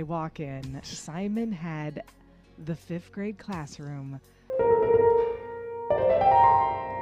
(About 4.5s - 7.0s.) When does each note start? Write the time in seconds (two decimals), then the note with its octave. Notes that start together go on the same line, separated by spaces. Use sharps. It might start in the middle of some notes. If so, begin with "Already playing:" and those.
Already playing: C5
4.59 A#4
4.71 A4
4.83 A#4
4.94 A#4
5.90 D5
5.98 C5
6.10 E5
6.21 G5
6.31 A#5
6.44 C6